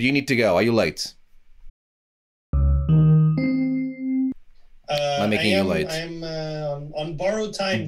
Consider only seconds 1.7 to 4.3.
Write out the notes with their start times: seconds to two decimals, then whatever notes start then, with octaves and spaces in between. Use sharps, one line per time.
2.53 C#2
2.89 D#3
3.38 C4